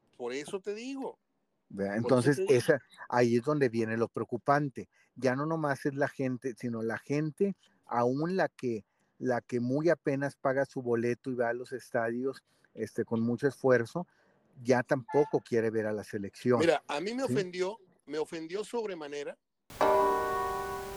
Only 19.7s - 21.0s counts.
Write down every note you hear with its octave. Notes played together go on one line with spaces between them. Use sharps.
G3 A#3 D4 F#4 D#5